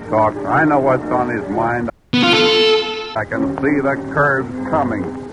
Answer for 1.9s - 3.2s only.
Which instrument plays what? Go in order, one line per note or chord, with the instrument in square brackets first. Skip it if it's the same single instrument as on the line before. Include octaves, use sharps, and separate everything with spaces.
[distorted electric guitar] B3
F4
A4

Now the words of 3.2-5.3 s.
I can see the curves coming.